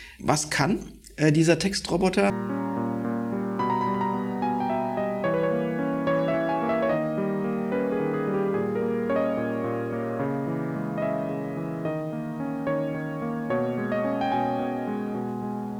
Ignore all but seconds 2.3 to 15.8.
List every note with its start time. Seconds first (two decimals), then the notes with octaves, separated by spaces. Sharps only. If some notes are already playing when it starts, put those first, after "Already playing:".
Already playing: A#2 G3 A#5
2.50 C#4
2.77 A#2
3.05 A#2
3.32 G3
3.59 B2 B5
3.70 A#5
3.81 B5
3.87 G3
3.94 B5
4.01 A#5
4.14 B3
4.42 B2 G#5
4.60 G5
4.70 B2 E5
4.97 G3 D#5
5.24 E3 C#5
5.34 B4
5.43 C#5
5.51 A#3
5.79 C#4
6.07 E3 C#5
6.28 E5
6.34 E3
6.49 G#5
6.62 A#3
6.69 E5
6.82 C#5
6.89 D#3 D#5
7.18 G3
7.44 A#3
7.72 C#4 B4
7.92 G#4
8.00 D#3
8.14 G#4
8.27 G3
8.34 G4
8.54 A#2 G#4
8.75 A#4
8.82 A#3
9.09 C#4 C#5
9.16 D#5
9.37 A#2
9.64 A#2
9.93 A#3
10.20 C#3
10.47 E3
10.75 G#3
10.98 D#5
11.02 C#4 E5
11.29 C#3
11.57 E3
11.85 D#3 D#5
12.13 A#3
12.40 C#4
12.67 D#3 C#5
12.94 D#3
13.22 A#3
13.50 B2 C#5
13.78 G#3
13.92 D#5
14.04 C#4
14.21 G5
14.32 B2 G#5
14.59 B2
14.87 G#3
15.15 B2
15.43 G#3